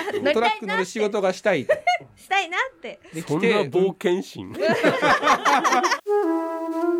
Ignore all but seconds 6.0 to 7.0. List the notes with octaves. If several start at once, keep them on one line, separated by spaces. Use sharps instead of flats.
G#4
E4
E4
F4